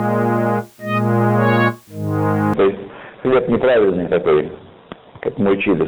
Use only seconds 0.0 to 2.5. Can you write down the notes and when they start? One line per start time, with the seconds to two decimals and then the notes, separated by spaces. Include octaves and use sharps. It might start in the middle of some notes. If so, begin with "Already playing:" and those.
Already playing: A#2 G#3
0.81 A#2 G#3 D#5
1.35 C#5
1.90 G#2 D#3 G#3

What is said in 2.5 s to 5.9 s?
то есть хлеб неправильный такой, как мы учили